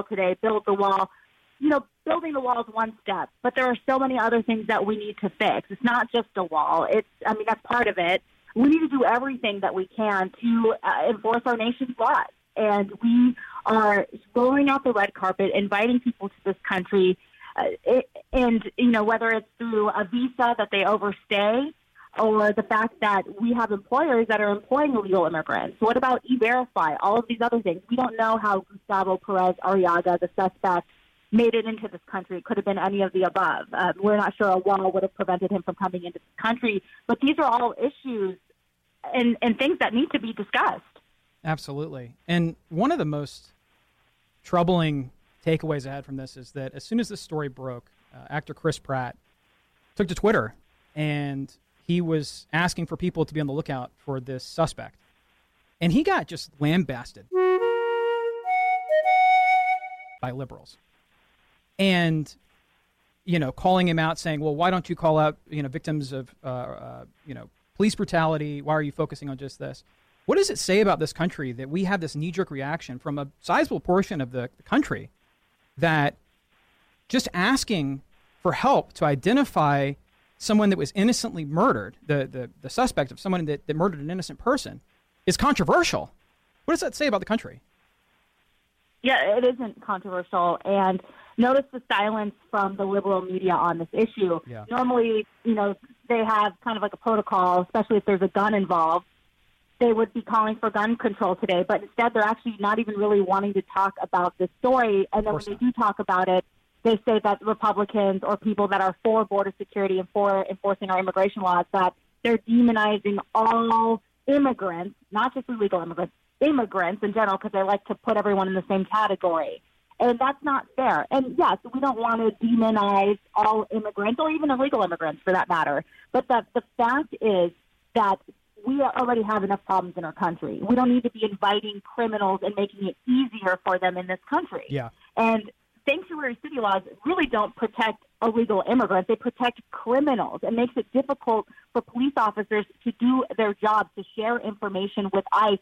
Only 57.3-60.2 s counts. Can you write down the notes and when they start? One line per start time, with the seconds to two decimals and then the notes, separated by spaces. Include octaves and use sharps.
57.33 F#4
57.60 A#4
58.45 F#5
58.89 D#5
59.04 F#5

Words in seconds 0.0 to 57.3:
today, build the wall." You know, building the wall is one step, but there are so many other things that we need to fix. It's not just a wall. It's, I mean, that's part of it. We need to do everything that we can to uh, enforce our nation's laws. And we are rolling out the red carpet, inviting people to this country. Uh, it, and, you know, whether it's through a visa that they overstay or the fact that we have employers that are employing illegal immigrants. What about E-Verify? All of these other things. We don't know how Gustavo Perez Arriaga, the suspect, made it into this country. It could have been any of the above. Uh, we're not sure a wall would have prevented him from coming into this country. But these are all issues and, and things that need to be discussed. Absolutely. And one of the most troubling takeaways I had from this is that as soon as this story broke, uh, actor Chris Pratt took to Twitter and he was asking for people to be on the lookout for this suspect. And he got just lambasted